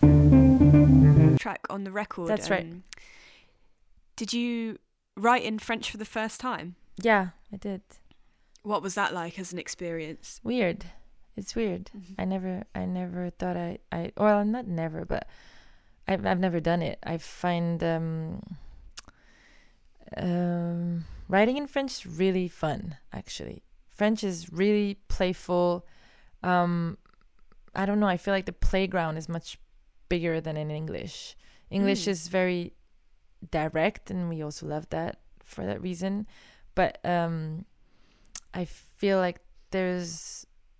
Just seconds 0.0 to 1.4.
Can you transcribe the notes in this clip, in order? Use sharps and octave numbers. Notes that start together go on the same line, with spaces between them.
D#2 D3 D4
C4
D#2 D3 D4
D4
C4
D3
C3 D#3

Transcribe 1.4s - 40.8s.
track on the record? That's right. Um, Did you write in French for the first time? Yeah, I did. What was that like as an experience? Weird. It's weird. Mhm. I never, I never thought I, I, well, not never, but I've, I've never done it. I find um, um, writing in French is really fun. Actually, French is really playful. Um, I don't know. I feel like the playground is much bigger than in English. English Mm. is very direct, and we also love that for that reason. But um, I feel like there's